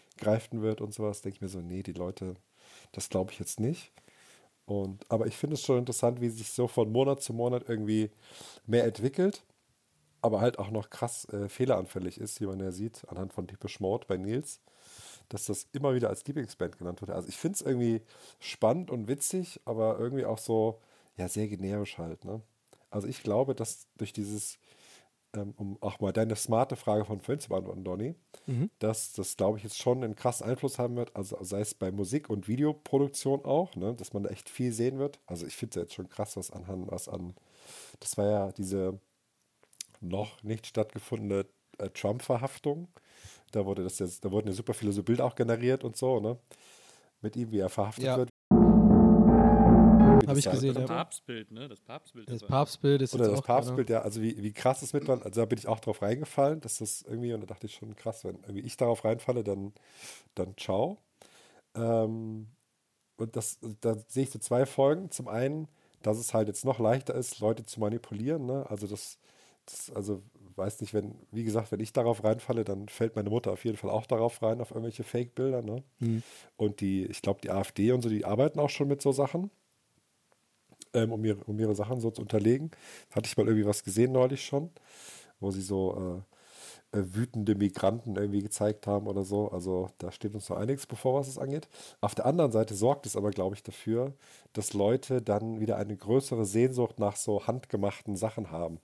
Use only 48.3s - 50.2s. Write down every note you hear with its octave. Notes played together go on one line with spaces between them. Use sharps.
A#1 G#2 F3 A3
A#1 G#2 F3 A3
A#1 G#2 F3 A3 G5
G#5
G5
A#1 G#2 F3 A3
G#5
C3 E3 G#3 G5